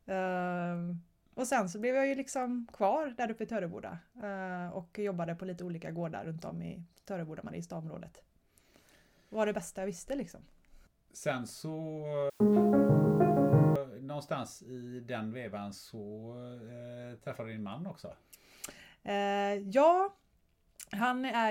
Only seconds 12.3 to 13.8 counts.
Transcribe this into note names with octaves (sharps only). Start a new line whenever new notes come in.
G#3
F4
C#4
D#3
G#3
F4
C#4
D#3